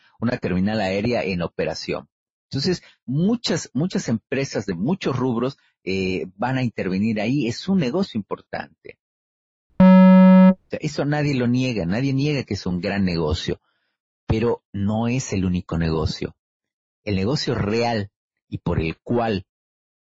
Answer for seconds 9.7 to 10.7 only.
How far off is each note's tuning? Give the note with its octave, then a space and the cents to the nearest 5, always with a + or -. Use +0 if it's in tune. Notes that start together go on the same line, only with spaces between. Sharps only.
F#3 +15